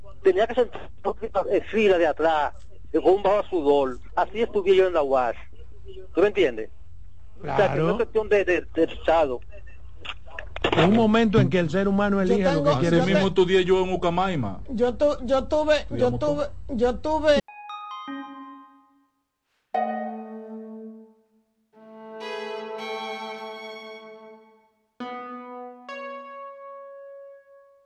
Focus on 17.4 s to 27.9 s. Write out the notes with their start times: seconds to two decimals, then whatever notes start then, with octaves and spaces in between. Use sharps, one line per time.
17.48 G#5
17.69 D#6
17.91 C6
18.08 C#4
19.74 A3 D#5 F#5
21.78 A3
22.20 G#4 B4
22.78 G5 C#6
23.36 C#6
25.00 B3
25.89 C#5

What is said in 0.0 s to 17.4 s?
tenía que sentar en fila de atrás, con un bajo sudor. Así estuve yo en la UAS. ¿Tú me entiendes? Claro. O sea, que no es cuestión de, de, de Estado. un momento en que el ser humano elige lo que quiere. Así mismo estudié yo en Ucamaima. Yo, tu, yo tuve, yo tuve, yo tuve.